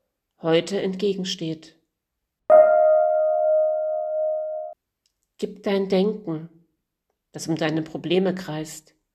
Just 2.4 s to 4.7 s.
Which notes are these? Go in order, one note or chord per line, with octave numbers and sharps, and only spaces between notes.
D#5 F5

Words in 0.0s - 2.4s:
heute entgegensteht.